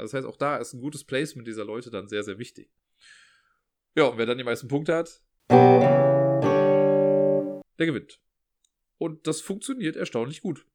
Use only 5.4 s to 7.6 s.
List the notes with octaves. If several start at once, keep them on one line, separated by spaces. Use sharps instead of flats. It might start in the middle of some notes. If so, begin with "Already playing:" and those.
B2 F#3 B3 G4
C#3 E3
D3 G3 C#5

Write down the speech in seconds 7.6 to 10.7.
der gewinnt. Und das funktioniert erstaunlich gut.